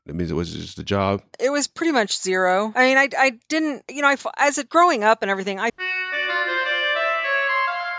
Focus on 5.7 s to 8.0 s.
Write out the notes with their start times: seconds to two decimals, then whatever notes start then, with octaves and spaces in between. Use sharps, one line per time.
5.79 F#4
6.13 D5
6.29 F4
6.47 C5
6.65 D5
6.96 E5
7.24 C#5
7.49 C6
7.67 F5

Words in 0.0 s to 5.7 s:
I mean, it was it just a job? It was pretty much zero. I mean, I, I didn't, you know, I, as it growing up and everything, I